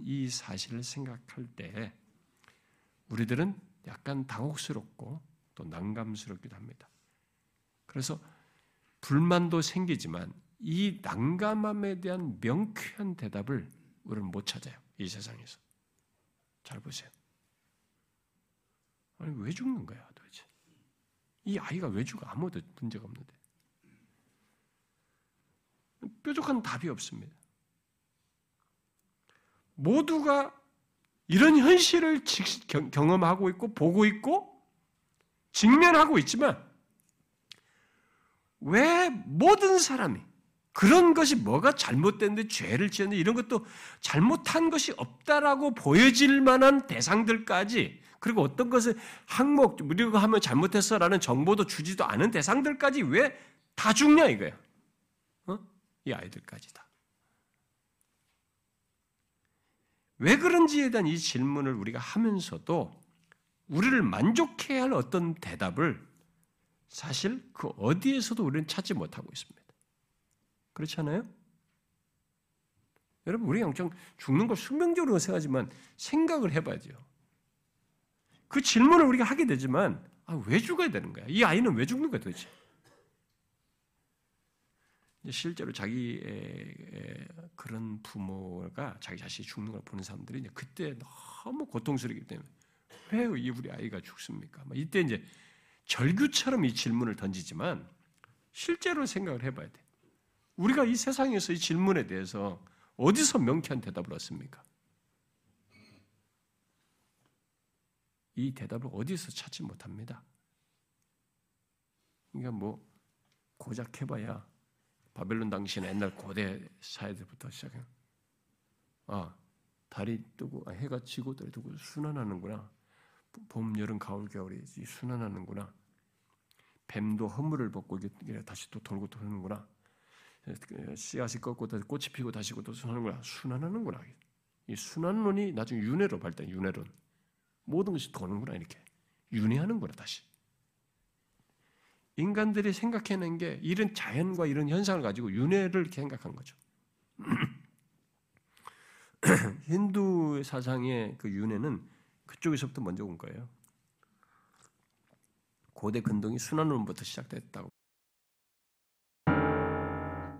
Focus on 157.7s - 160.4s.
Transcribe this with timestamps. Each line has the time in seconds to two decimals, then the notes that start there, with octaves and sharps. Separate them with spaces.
159.27 F1 D3 D#3 C#4 F6